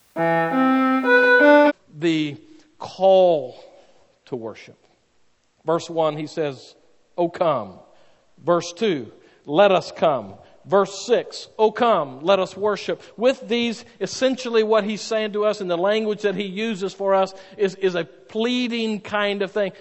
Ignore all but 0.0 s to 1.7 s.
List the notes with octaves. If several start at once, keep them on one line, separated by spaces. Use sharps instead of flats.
E3
C4
B4
D4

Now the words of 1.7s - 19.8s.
the call to worship. Verse 1, he says, Oh come. Verse 2, let us come. Verse 6, Oh come, let us worship. With these, essentially what he's saying to us in the language that he uses for us is, is a pleading kind of thing.